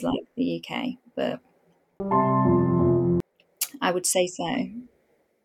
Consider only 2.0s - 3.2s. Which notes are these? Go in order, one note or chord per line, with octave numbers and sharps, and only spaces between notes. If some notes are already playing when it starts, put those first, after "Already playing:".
Already playing: G3
C3 A5 C6
F2
F2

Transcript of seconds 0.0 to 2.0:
like the UK, but